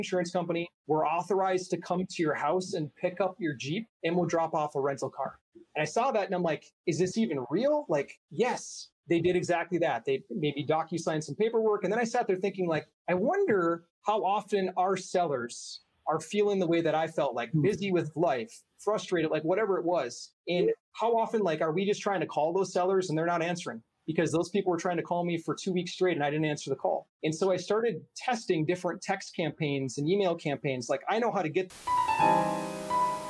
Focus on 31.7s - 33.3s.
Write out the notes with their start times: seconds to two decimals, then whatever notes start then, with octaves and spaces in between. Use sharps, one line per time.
31.87 B5
31.97 A#5
32.08 A5
32.19 E3 G3 C4 D#4 G#5
32.90 B5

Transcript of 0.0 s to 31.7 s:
insurance company. We're authorized to come to your house and pick up your Jeep and we'll drop off a rental car. And I saw that and I'm like, is this even real? Like, yes, they did exactly that. They maybe docu signed some paperwork. And then I sat there thinking, like, I wonder how often our sellers are feeling the way that I felt, like hmm. busy with life, frustrated, like whatever it was. And how often, like, are we just trying to call those sellers and they're not answering? Because those people were trying to call me for two weeks straight and I didn't answer the call. And so I started testing different text campaigns and email campaigns. Like I know how to get